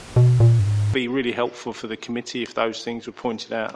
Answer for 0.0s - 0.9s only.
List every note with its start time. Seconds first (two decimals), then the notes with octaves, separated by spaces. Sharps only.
0.16 B2
0.40 A#2
0.59 G2
0.66 G#2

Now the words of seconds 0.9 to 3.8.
be really helpful for the committee if those things were pointed out